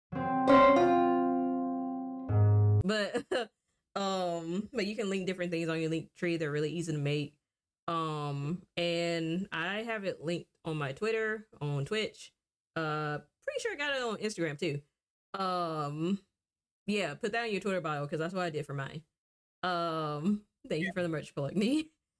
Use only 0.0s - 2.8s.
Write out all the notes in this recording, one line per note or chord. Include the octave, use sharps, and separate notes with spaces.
F#3 C4
C#4 C5
C4 F4
G#2